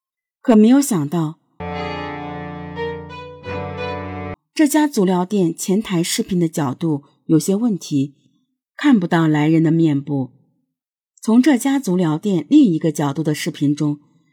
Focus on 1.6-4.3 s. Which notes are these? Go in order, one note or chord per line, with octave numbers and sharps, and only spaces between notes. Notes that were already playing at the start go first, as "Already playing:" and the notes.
Already playing: F2 D3
G#4
A#4
B4
F#2 D3 B4
B4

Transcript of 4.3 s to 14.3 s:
这家足疗店前台视频的角度有些问题，看不到来人的面部。从这家足疗店另一个角度的视频中，